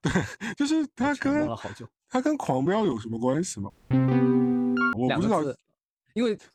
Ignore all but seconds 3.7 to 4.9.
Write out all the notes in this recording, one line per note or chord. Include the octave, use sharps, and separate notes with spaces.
C3 C4
B3 G4
C#6 F6